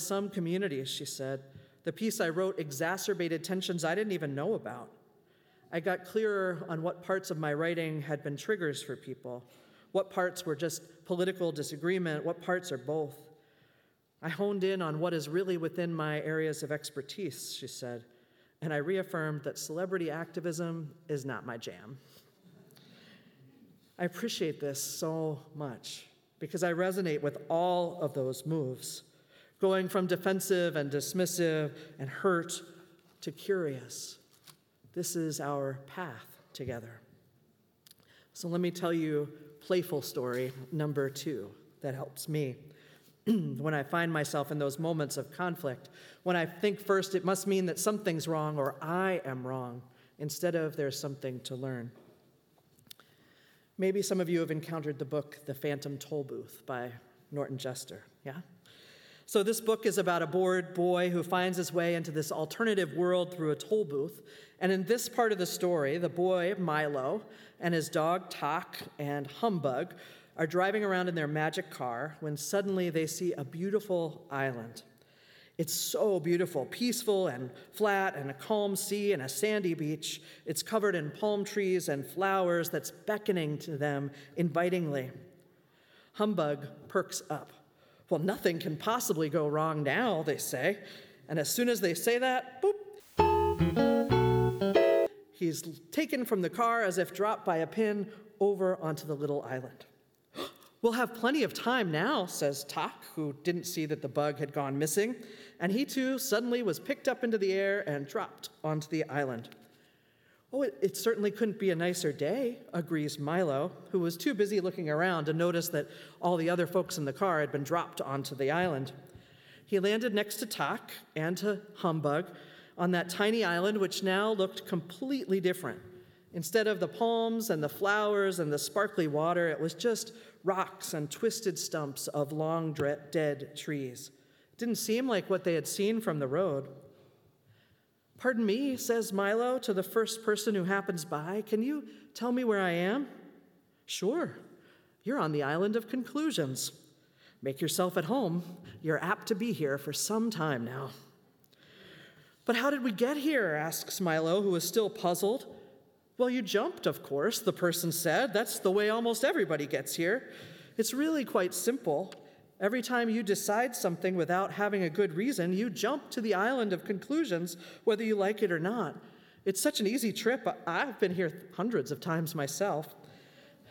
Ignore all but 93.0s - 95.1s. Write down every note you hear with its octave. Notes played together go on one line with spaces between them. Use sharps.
E2 F4 G#4 A5
E2 E3 F3
A#3 C#4
B1 B2 F#4 A4
G3
F4 G#4 A#4 C#5 E5